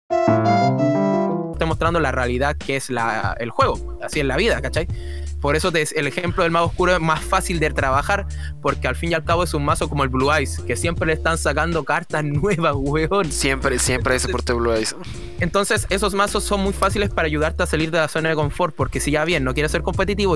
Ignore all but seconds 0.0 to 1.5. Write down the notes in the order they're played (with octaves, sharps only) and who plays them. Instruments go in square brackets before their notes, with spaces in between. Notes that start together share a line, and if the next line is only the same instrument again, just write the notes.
[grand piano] F4 [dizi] E5
[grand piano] A2
[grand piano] G3 [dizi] F5
[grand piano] C3
[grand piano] D3 [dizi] E5
[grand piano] G3
F4
E3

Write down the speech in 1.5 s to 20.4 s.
estoy mostrando la realidad que es la, el juego, así es la vida, ¿cachai? Por eso el ejemplo del mago oscuro es más fácil de trabajar, porque al fin y al cabo es un mazo como el Blue Eyes, que siempre le están sacando cartas nuevas, weón. Siempre, siempre hay soporte Blue Eyes. Entonces, esos mazos son muy fáciles para ayudarte a salir de la zona de confort, porque si ya bien no quieres ser competitivo